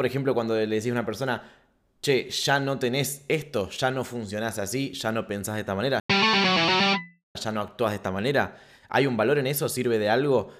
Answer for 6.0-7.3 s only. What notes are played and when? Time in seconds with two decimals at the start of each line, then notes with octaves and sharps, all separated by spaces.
6.10 G3
6.22 A3
6.33 G3
6.45 F#3
6.57 E3
6.69 F#3
6.80 G3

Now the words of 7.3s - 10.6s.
ya no actúas de esta manera. ¿Hay un valor en eso? ¿Sirve de algo?